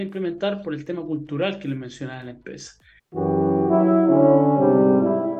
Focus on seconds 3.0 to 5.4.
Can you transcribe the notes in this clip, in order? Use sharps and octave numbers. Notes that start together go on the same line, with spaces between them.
F#2 E3 F#4 G4
F#3 E4
D3 C#4
G#2 C3 G3
E4